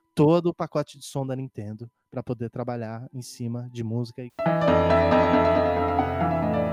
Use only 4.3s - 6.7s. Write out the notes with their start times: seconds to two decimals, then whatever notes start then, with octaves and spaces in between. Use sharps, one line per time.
4.39 E5
4.46 E3 D#5
4.61 D5
4.68 F2 D#5
4.90 F2 E5
5.00 D5
5.11 F2 D#5
5.23 D#5
5.33 F2 E5
5.45 E5
5.55 F2 D#5
5.65 F5
5.76 F2 F5
5.88 F5
5.99 C3 F#5
6.20 E3 F5
6.31 E5
6.42 A2 D#5
6.53 D5